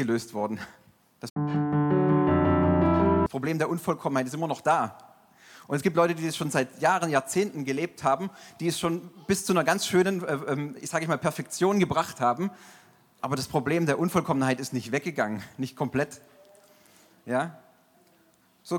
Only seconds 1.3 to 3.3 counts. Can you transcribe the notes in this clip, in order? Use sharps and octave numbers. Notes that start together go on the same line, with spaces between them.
D3
D3
D3
F#3
D3
F2
F2
F2
E4
G3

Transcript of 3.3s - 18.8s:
Problem der Unvollkommenheit ist immer noch da. Und es gibt Leute, die das schon seit Jahren, Jahrzehnten gelebt haben, die es schon bis zu einer ganz schönen, äh, ähm, ich sage mal, Perfektion gebracht haben, aber das Problem der Unvollkommenheit ist nicht weggegangen, nicht komplett. Ja? So